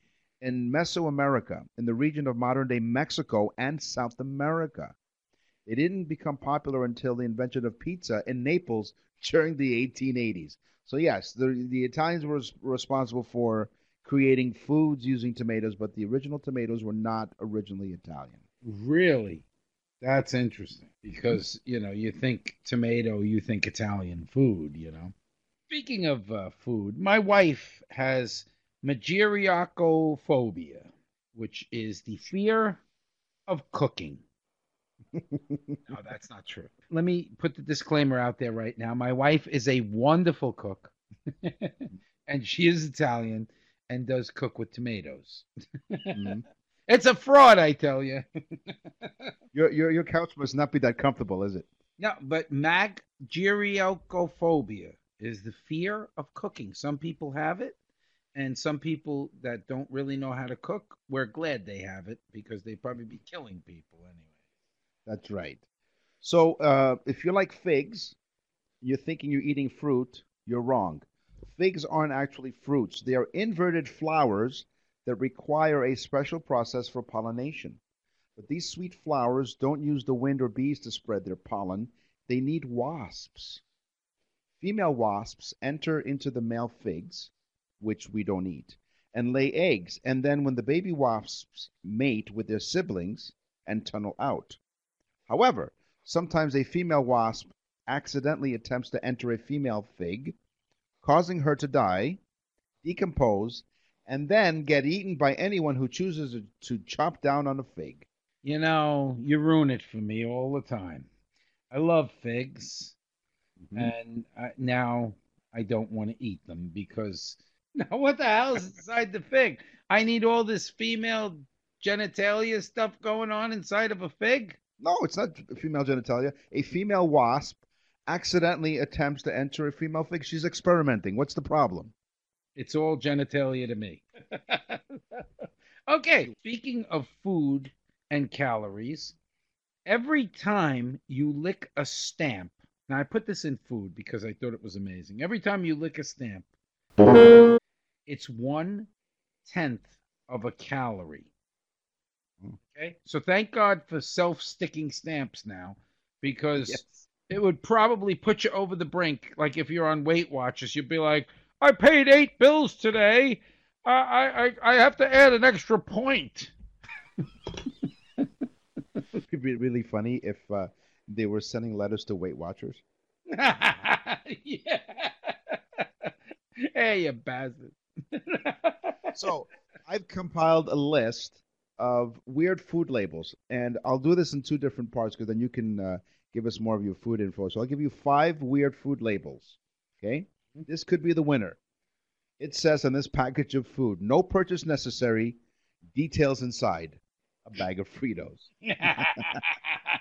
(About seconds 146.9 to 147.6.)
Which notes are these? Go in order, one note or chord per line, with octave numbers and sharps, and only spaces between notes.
G#2
B2
A#3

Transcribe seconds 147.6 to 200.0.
it's one tenth of a calorie. Okay, so thank God for self sticking stamps now because Yes. it would probably put you over the brink. Like if you're on Weight Watchers, you'd be like, I paid eight bills today. I I I- I have to add an extra point. It'd be really funny if uh, they were sending letters to Weight Watchers. yeah. hey, you bastard. So I've compiled a list of weird food labels, and I'll do this in two different parts because then you can uh, give us more of your food info. So I'll give you five weird food labels. Okay, this could be the winner. It says on this package of food, no purchase necessary. Details inside: a bag of Fritos. I